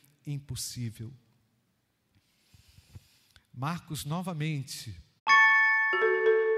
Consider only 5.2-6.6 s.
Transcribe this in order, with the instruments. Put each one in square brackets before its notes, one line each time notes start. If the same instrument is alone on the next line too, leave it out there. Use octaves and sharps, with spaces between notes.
[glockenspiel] A5 C#6 A6 C#7
[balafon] F#4
A4
A4